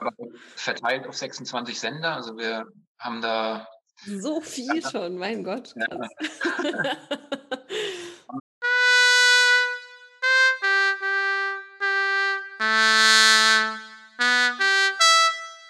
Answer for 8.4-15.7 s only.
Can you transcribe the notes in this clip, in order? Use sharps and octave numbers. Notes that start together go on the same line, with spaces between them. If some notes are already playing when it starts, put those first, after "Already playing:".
B4
C5
G4
G4
G4
A3
B3
G4
E5